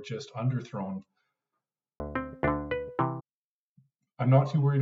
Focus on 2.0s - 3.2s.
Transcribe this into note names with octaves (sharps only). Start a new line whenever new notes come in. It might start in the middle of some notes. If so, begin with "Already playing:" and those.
Already playing: D2 D3
C4
D2 D3 D4
B4
C3 E3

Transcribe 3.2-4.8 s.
I'm not too worried